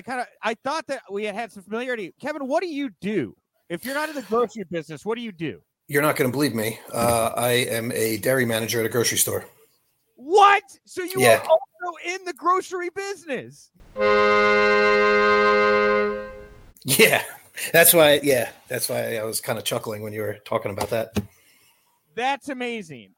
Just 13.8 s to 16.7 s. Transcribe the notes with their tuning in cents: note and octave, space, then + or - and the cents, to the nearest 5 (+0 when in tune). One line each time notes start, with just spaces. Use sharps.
G#3 +0 C5 +0